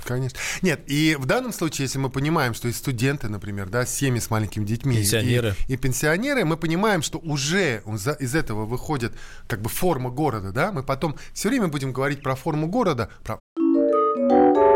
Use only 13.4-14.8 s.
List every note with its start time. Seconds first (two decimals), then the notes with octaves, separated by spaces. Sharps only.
13.57 C#4 E4
13.74 A#4 D5
13.89 A4 D#6
14.15 B3 C#5
14.30 D4 F#4 B4 F#5 G5
14.55 G4 G#4 C#5 E5 A5 D6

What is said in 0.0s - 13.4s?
Конечно. Нет, и в данном случае, если мы понимаем, что и студенты, например, да, семьи с маленькими детьми, Пенсионеры. И, и пенсионеры, мы понимаем, что уже из этого выходит как бы форма города, да, мы потом все время будем говорить про форму города, про